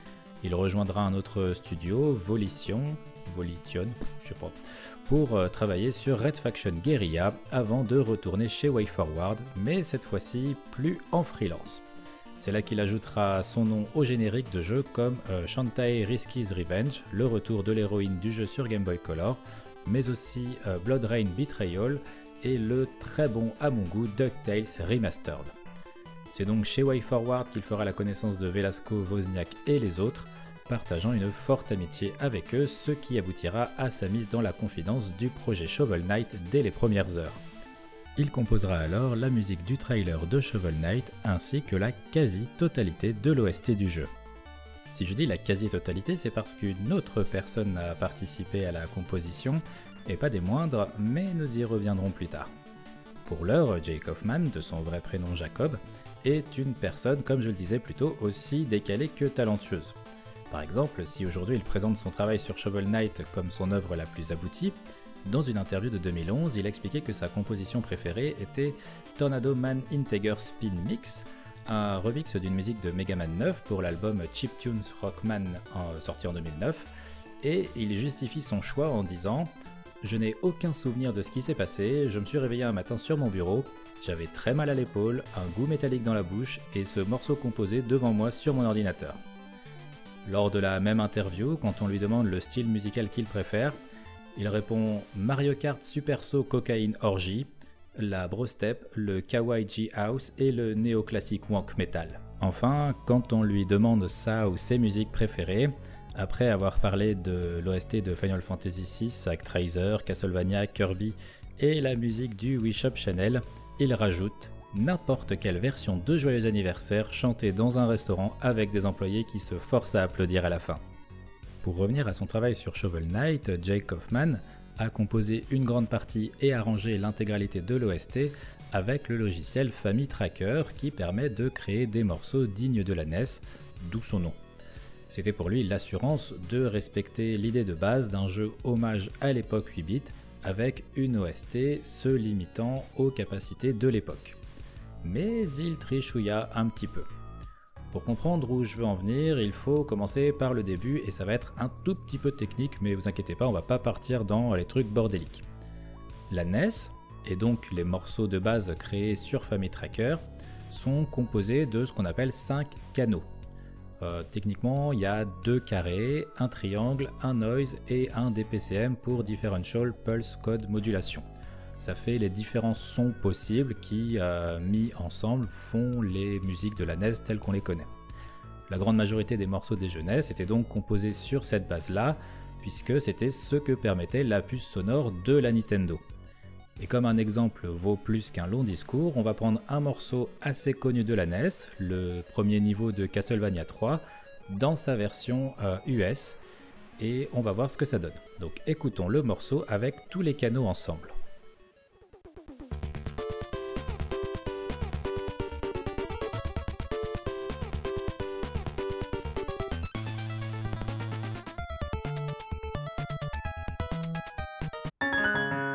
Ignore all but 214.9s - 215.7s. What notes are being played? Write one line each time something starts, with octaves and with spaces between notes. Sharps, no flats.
C#4 A6
G#6
G#3
F#6
C#3 G#6
C#3